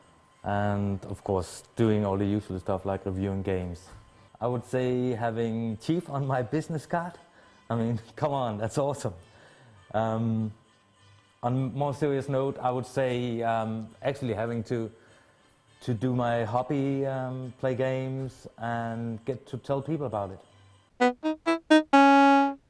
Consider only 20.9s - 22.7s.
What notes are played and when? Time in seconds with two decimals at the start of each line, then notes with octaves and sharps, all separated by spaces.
21.01 B3
21.24 D#4
21.47 E4
21.70 D#4
21.93 C#4